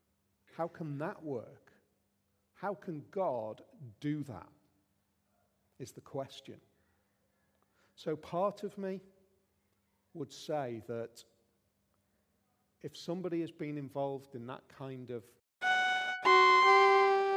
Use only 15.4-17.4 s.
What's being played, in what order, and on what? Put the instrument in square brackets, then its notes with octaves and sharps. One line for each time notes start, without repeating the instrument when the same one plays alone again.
[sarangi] F#5
[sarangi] F#4 [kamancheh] C6
[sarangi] G4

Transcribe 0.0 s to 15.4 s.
How can that work? How can God do that? Is the question. So, part of me would say that if somebody has been involved in that kind of